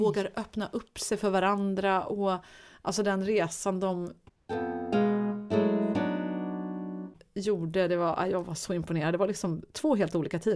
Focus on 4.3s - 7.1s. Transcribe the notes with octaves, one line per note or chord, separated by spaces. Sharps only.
F2 B3 A4 G5
B2 G#3 F5
F#3 G#3 A3 E4
F#3 B3 D4 D#4